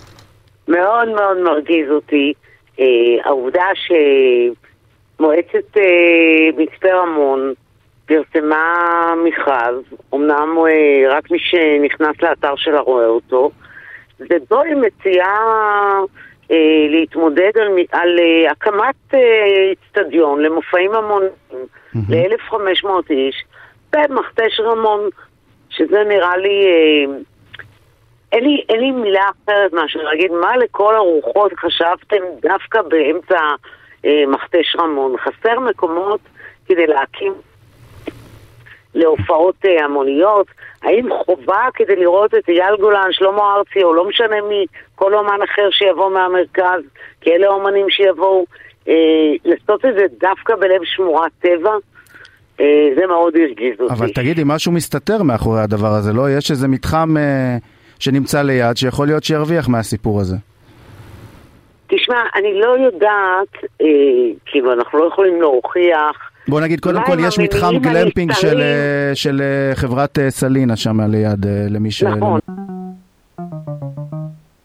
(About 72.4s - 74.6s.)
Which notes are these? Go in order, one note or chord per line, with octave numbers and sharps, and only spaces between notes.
F#3
G3
F#3
F3
D#3
D3
C#3
D3
D#3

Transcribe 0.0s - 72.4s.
מאוד מאוד מרגיז אותי אה, העובדה שמועצת אה, מצפה רמון פרסמה מכרז, אמנם אה, רק מי שנכנס לאתר שלה רואה אותו, ובו היא מציעה אה, להתמודד על, על אה, הקמת אצטדיון אה, למופעים המוניים ל-1,500 איש במכתש רמון, שזה נראה לי... אה, אין לי, אין לי מילה אחרת מאשר להגיד מה לכל הרוחות חשבתם דווקא באמצע אה, מכתש רמון. חסר מקומות כדי להקים להופעות אה, המוניות? האם חובה כדי לראות את אייל גולן, שלמה ארצי, או לא משנה מי, כל אומן אחר שיבוא מהמרכז, כי אלה אומנים שיבואו, אה, לעשות את זה דווקא בלב שמורת טבע? אה, זה מאוד הרגיז אותי. אבל תגידי, משהו מסתתר מאחורי הדבר הזה, לא? יש איזה מתחם אה, שנמצא ליד שיכול להיות שירוויח מהסיפור הזה. תשמע, אני לא יודעת, אה, כאילו, אנחנו לא יכולים להוכיח. בוא נגיד, קודם כל יש מתחם גלמפינג של? אה, של אה, חברת אה, סלינה שם ליד, למי שלא נכון.